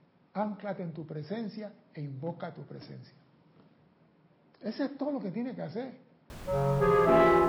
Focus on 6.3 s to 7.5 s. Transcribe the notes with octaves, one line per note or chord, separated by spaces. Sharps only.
C#3 F#3
B2 E3 F3 G4 G#4
E3 A#3 C#4 F4 G4 E5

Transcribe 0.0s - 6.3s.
Anclate en tu presencia e invoca tu presencia. Ese es todo lo que tiene que hacer.